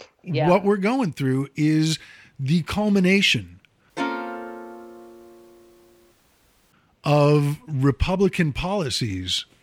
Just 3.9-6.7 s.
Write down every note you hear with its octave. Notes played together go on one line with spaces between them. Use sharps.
A#3 C4 C#4 F4 A4 C5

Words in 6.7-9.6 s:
of Republican policies